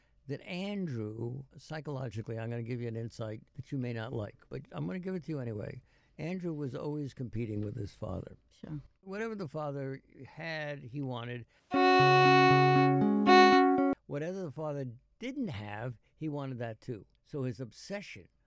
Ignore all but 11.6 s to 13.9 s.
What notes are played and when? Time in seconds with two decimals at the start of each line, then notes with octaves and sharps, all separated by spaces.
11.74 C#4 F#4
11.99 C#3
12.25 C#4
12.50 C#3
12.76 C#4
13.01 G#3
13.27 C#4 F#4
13.52 C#4
13.78 C#4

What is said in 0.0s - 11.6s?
that Andrew, psychologically, I'm going to give you an insight that you may not like, but I'm going to give it to you anyway. Andrew was always competing with his father. Sure. Whatever the father had, he wanted.